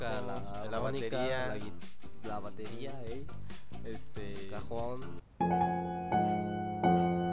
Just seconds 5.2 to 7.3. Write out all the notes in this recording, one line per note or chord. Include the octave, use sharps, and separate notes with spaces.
F2 F3 G#5
F#5
G#5
G#2 F3 F#5
F2 F3 F#5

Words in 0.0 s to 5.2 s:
bajo, la, la batería. la, gui- la batería, eh, Este. cajón.